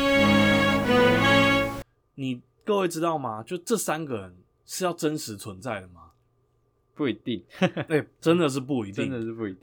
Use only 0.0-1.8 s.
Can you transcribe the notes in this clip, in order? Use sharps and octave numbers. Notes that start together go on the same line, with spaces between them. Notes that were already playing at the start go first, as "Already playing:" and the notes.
Already playing: C#4 C#5
G#2 D#3
A2 F3 B3 B4
C#4 C#5